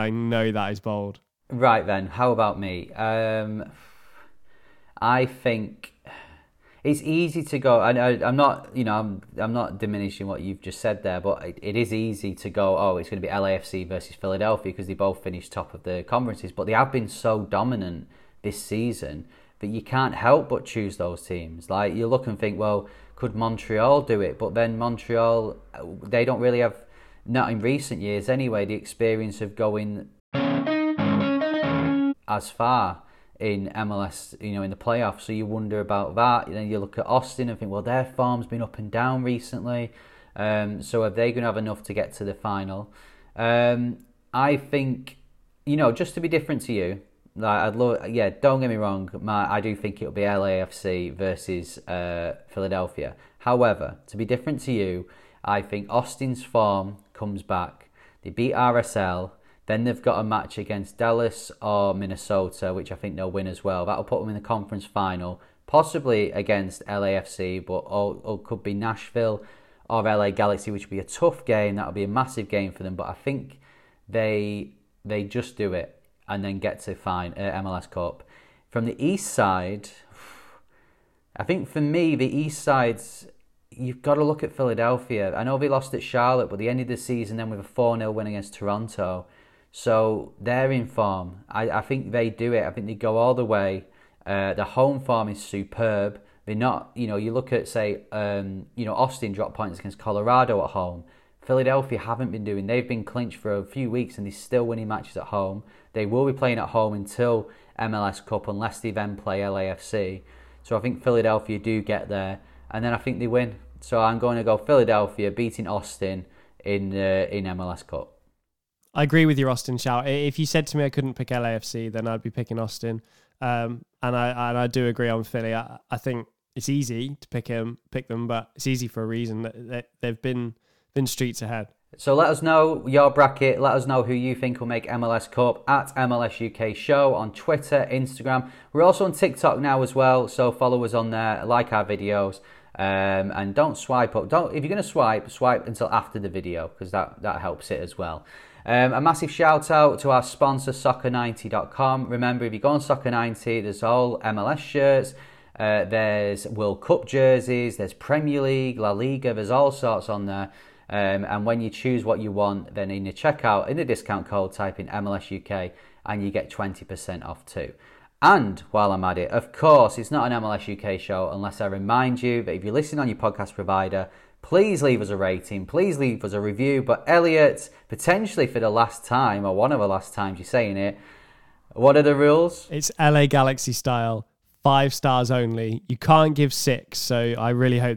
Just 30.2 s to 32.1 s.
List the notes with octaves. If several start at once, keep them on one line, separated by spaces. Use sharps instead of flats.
C#3 G#3 B3 C#4 C#5
D#4 D#5
G#2 D#3 G#3 C#4 C#5
C#4 C#5
D#4 D#5
D#5
E2 D#3 A3 C#4 C#5